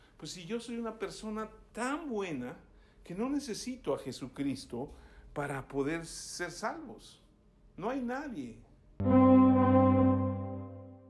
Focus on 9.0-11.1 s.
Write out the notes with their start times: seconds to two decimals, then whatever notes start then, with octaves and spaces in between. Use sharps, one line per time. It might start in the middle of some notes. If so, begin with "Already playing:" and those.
Already playing: G2
9.09 C4
9.58 C4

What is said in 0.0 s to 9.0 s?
pues si yo soy una persona tan buena que no necesito a Jesucristo para poder ser salvos. No hay nadie